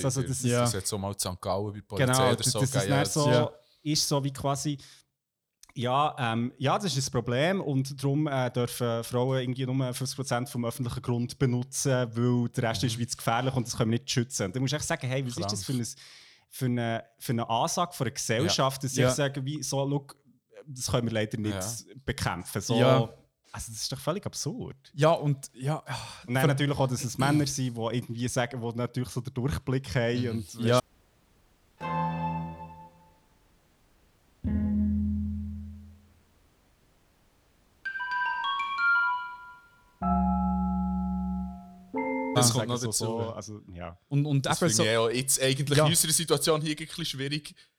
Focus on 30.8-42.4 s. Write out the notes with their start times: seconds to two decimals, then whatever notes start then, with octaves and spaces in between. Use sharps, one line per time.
31.81 E2 C5 A5 C6
34.44 E2 G#3
37.85 G6
38.00 B5
38.11 G6
38.26 A#5
38.44 C#6
38.59 D7
38.78 F6
38.95 B5
40.01 C#2 F#3 F5 G#5 E6
41.94 C4 A4 C5 A5 A#5 C7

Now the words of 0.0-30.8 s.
Also, das ist, Ja. Das hat so mal St. Gallen bei der Polizei Genau, oder das, so das, das ist, dann so, Ja. ist so wie quasi, ja, ähm, ja, das ist ein Problem und darum äh, dürfen Frauen irgendwie nur 50% vom öffentlichen Grund benutzen, weil der Rest ist wie zu gefährlich und das können wir nicht schützen. Und dann musst du echt sagen, hey, was Klar. ist das für, ein, für, eine, für eine Ansage von einer Gesellschaft, dass sie Ja. echt sagen, wie, so, look, das können wir leider nicht Ja. bekämpfen. So, Ja. Also das ist doch völlig absurd. Ja, und ja, Und dann natürlich auch, dass es Männer sind, die irgendwie sagen, die natürlich so den Durchblick haben und Ja.